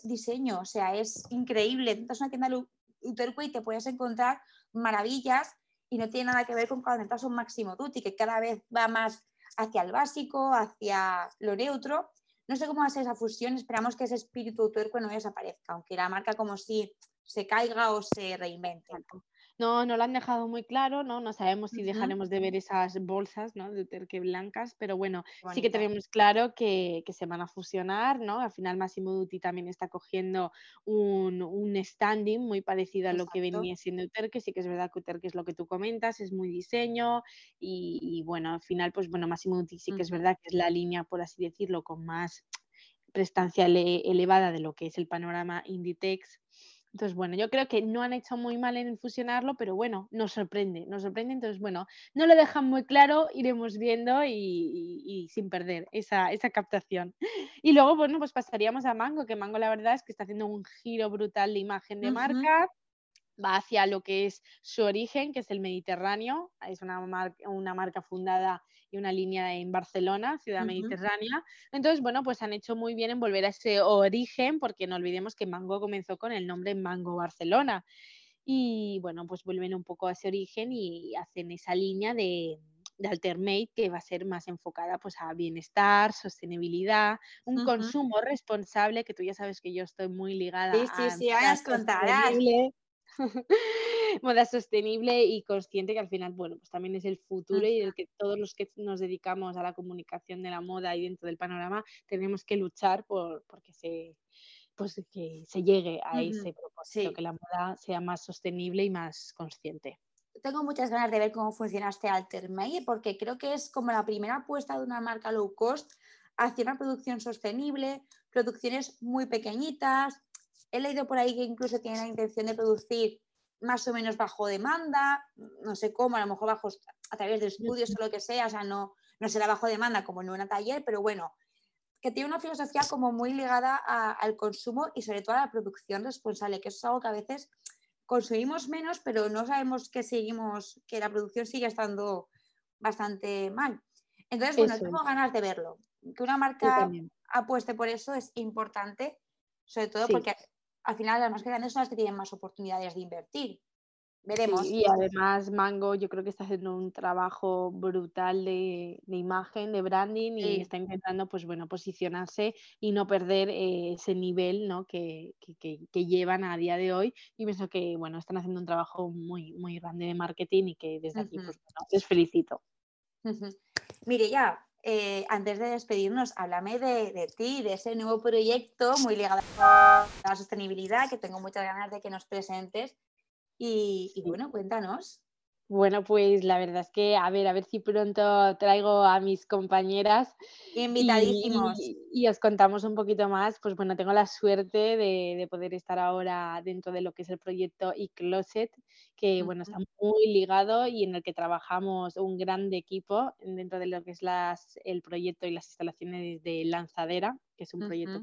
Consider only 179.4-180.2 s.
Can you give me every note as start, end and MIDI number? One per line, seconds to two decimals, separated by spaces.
179.59 179.98 56
179.59 179.98 79
179.59 179.98 87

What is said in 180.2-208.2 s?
a la sostenibilidad, que tengo muchas ganas de que nos presentes. y bueno, cuéntanos. Bueno, pues la verdad es que, a ver, a ver si pronto traigo a mis compañeras. Invitadísimos. Y, os contamos un poquito más. Pues bueno, tengo la suerte de, poder estar ahora dentro de lo que es el proyecto eCloset, que bueno, está muy ligado y en el que trabajamos un gran equipo dentro de lo que es las, el proyecto y las instalaciones de lanzadera que es un proyecto